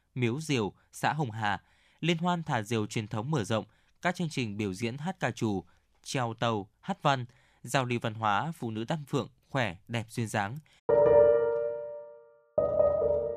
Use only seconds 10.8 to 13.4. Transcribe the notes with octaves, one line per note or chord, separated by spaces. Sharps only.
A#4 D5
A#4 D5
B4 D#5
D5
B4 D#5
A#4 D5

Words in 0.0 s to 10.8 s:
miếu Diều, xã Hồng Hà, liên hoan thả diều truyền thống mở rộng, các chương trình biểu diễn hát ca trù, treo tàu, hát văn, giao lưu văn hóa phụ nữ Đan Phượng khỏe, đẹp duyên dáng,